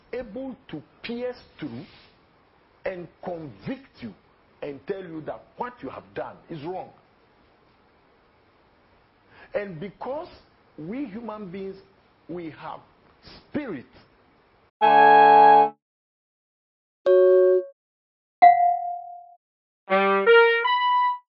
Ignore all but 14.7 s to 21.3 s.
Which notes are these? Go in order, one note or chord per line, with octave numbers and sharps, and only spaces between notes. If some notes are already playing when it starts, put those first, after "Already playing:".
D3 A3 G#5
F#4 C#5
F5 F#5
G3
A#4
B5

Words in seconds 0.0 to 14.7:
able to pierce through and convict you and tell you that what you have done is wrong. And because we human beings, we have spirit